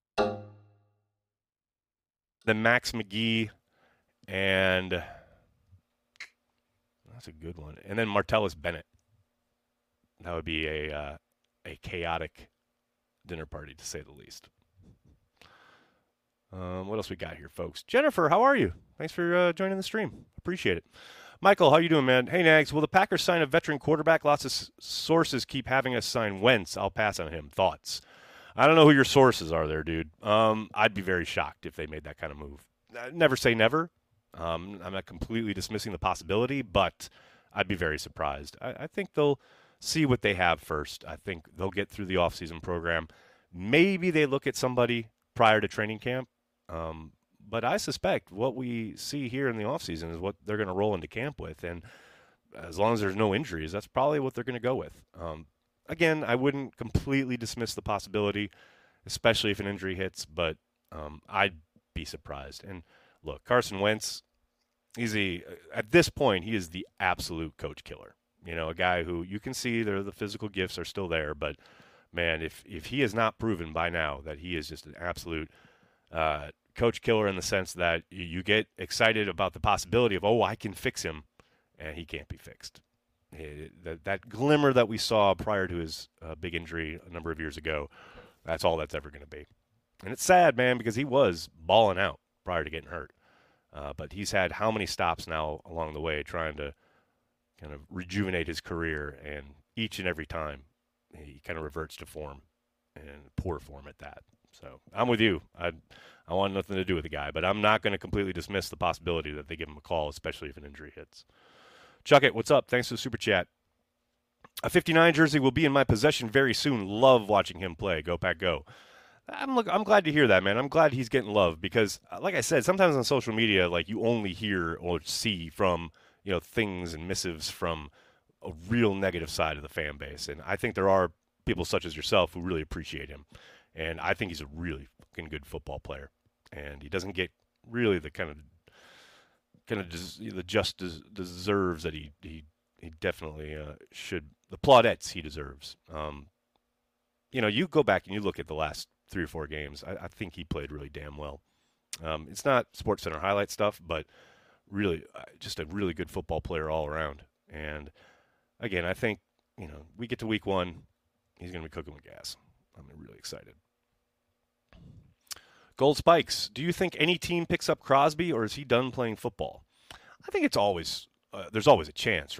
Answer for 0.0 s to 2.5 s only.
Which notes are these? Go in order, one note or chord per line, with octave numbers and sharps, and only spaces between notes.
G#2 F4 G4 G#4 G#5 A5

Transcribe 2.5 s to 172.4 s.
then Max McGee, and that's a good one. And then Martellus Bennett. That would be a uh, a chaotic dinner party, to say the least. Um, what else we got here, folks? Jennifer, how are you? Thanks for uh, joining the stream. Appreciate it. Michael, how you doing, man? Hey, Nags, will the Packers sign a veteran quarterback? Lots of s- sources keep having us sign Wentz. I'll pass on him. Thoughts? I don't know who your sources are there, dude. Um, I'd be very shocked if they made that kind of move. Uh, never say never. Um, I'm not completely dismissing the possibility, but I'd be very surprised. I, I think they'll see what they have first. I think they'll get through the offseason program. Maybe they look at somebody prior to training camp. Um, but I suspect what we see here in the offseason is what they're going to roll into camp with. And as long as there's no injuries, that's probably what they're going to go with. Um, again, I wouldn't completely dismiss the possibility, especially if an injury hits, but um, I'd be surprised. And look, Carson Wentz, he's a, at this point, he is the absolute coach killer. You know, a guy who you can see there the physical gifts are still there, but man, if if he has not proven by now that he is just an absolute uh, coach killer in the sense that you get excited about the possibility of oh I can fix him, and he can't be fixed. It, that that glimmer that we saw prior to his uh, big injury a number of years ago, that's all that's ever going to be. And it's sad, man, because he was balling out prior to getting hurt. Uh, but he's had how many stops now along the way trying to kind of rejuvenate his career, and each and every time he kind of reverts to form and poor form at that. So I'm with you. I I want nothing to do with the guy, but I'm not going to completely dismiss the possibility that they give him a call, especially if an injury hits. Chuck it, what's up? Thanks for the super chat. A 59 jersey will be in my possession very soon. Love watching him play. Go Pack Go. I'm look, I'm glad to hear that, man. I'm glad he's getting love because, uh, like I said, sometimes on social media, like you only hear or see from you know things and missives from a real negative side of the fan base, and I think there are people such as yourself who really appreciate him, and I think he's a really fucking good football player, and he doesn't get really the kind of kind of des- the just des- deserves that he he he definitely uh, should the plaudits he deserves. Um, you know, you go back and you look at the last three or four games. I, I think he played really damn well. Um, it's not Sports Center highlight stuff, but really uh, just a really good football player all around. And again, I think you know we get to week one, he's going to be cooking with gas. I'm really excited. Gold Spikes. Do you think any team picks up Crosby, or is he done playing football? I think it's always uh, there's always a chance,